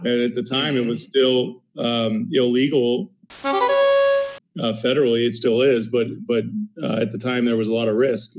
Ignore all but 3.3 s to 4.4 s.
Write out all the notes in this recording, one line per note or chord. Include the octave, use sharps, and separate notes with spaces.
C#4
G4
B4
C#5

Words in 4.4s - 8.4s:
uh, federally. It still is, but but uh, at the time, there was a lot of risk.